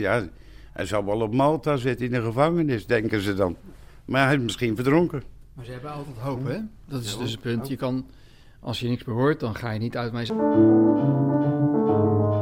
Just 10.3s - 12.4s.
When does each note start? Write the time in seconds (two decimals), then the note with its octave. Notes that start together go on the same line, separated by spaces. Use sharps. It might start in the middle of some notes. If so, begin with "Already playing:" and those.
Already playing: A3
10.39 D4
10.54 A2
10.69 B3
10.84 D4
10.99 C#3
11.14 C#3
11.29 D4
11.44 D3
11.59 D3
11.74 A3
11.89 G#2
12.04 G#2
12.20 G#3